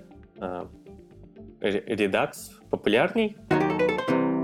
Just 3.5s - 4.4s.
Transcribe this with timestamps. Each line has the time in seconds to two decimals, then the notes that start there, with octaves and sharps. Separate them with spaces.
3.51 D#2 D#3 F#3 F#4
3.60 G4
3.70 A4
3.79 B4
3.89 A4
3.98 C5
4.08 C2 C3 E3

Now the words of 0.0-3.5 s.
э, Redux популярней,